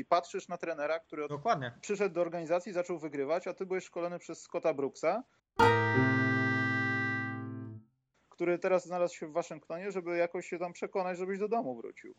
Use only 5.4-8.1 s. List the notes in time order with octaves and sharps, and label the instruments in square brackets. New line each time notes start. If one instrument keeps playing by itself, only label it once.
[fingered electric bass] A2 [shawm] G4 [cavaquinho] A#4 A#5 [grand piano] D#6 F6
[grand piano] C3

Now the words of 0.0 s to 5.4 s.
Patrzysz na trenera, który Dokładnie. przyszedł do organizacji, zaczął wygrywać, a ty byłeś szkolony przez Scotta Brooksa,